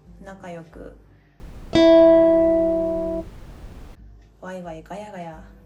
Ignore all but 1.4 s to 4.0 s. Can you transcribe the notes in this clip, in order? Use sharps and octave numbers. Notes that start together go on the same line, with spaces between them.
F#3 E4 E5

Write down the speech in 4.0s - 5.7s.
ワイワイガヤガヤ